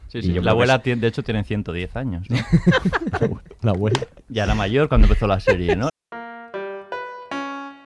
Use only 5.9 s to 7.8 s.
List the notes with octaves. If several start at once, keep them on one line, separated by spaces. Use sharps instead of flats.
A#3
G3
B4
C#4